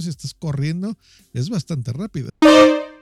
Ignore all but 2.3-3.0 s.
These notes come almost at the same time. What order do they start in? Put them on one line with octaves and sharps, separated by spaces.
D#4 D5 C5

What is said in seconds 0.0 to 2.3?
Si estás corriendo, es bastante rápido.